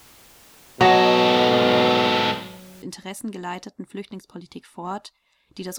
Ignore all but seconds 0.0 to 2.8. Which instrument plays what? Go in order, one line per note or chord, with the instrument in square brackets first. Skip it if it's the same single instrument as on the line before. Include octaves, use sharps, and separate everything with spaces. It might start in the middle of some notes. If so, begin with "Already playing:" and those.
[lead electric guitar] G#2 A4 [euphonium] B2 [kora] F#3 F#4 D#5